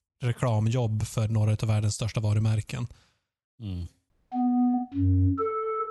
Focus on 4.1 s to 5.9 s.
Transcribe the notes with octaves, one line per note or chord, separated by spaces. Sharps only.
B3
F#2
A4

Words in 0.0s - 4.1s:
reklamjobb för några av världens största varumärken. Mm.